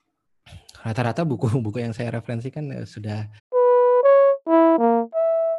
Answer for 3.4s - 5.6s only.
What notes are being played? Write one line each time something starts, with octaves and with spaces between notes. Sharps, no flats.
B4
C#5
E4
A#3
E5